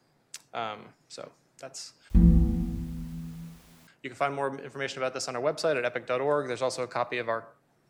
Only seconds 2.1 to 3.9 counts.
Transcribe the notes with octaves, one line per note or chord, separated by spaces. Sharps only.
E3 B3